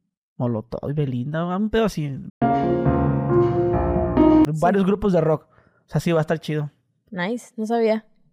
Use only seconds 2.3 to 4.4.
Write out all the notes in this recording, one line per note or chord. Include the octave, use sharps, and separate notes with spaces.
C#3 A#3
F3
C#2
C#2
A#2
F3
A#1
A#1
A#2 D#4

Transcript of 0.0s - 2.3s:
Molotov y Belinda, un pedo así,